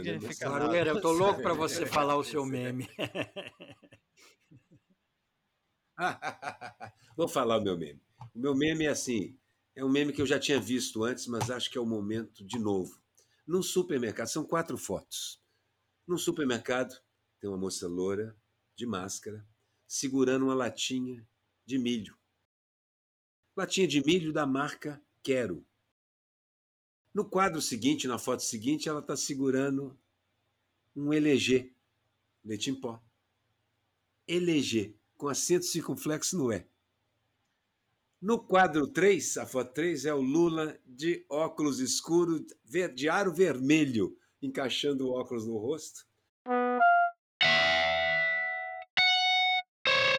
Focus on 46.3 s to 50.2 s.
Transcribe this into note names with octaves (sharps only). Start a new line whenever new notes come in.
B3
F5
E5 F#5
F#5
C5 C#5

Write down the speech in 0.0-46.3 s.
Não significa né? nada. eu tô louco para você falar o seu meme. Vou falar o meu meme. O meu meme é assim, é um meme que eu já tinha visto antes, mas acho que é o momento de novo. Num supermercado, são quatro fotos. Num supermercado, tem uma moça loura, de máscara, segurando uma latinha de milho. Latinha de milho da marca Quero. No quadro seguinte, na foto seguinte, ela está segurando um LG, leite em pó. LG, com acento circunflexo no E. No quadro 3, a foto 3 é o Lula de óculos escuros, de aro vermelho, encaixando o óculos no rosto.